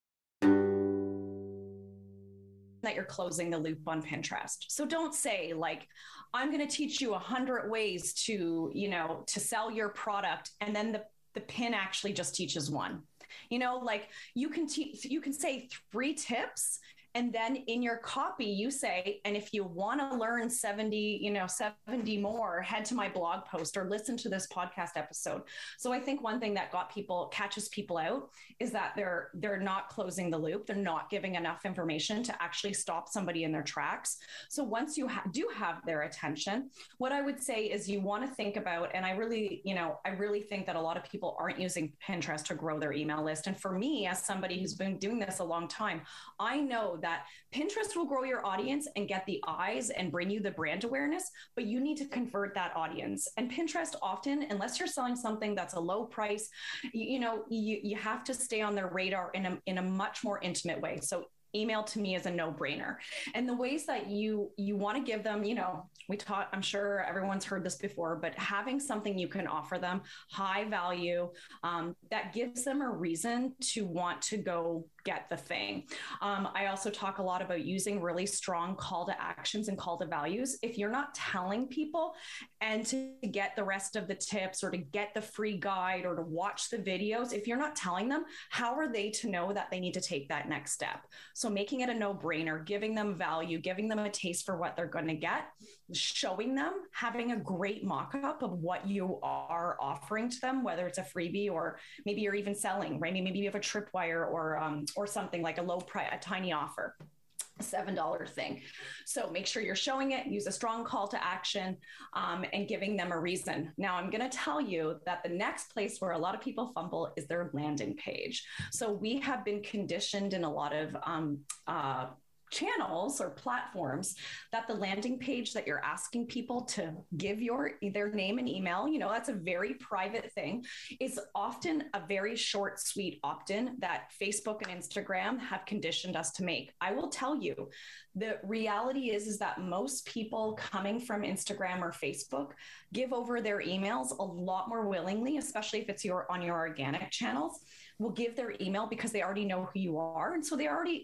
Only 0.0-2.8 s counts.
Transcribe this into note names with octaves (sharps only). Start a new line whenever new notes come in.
G2 G3 F#4